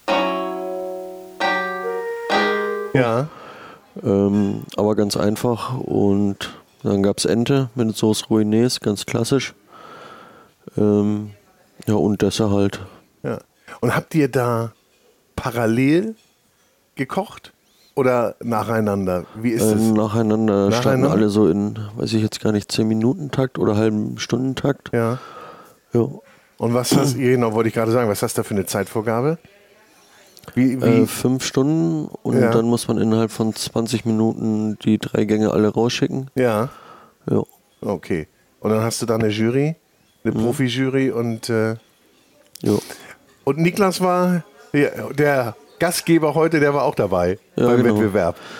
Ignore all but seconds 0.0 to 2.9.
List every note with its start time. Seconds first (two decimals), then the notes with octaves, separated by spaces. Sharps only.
0.08 F#3 C#4 E4
1.40 F#3 G4
1.83 A#4
2.30 G#3 G4 G#4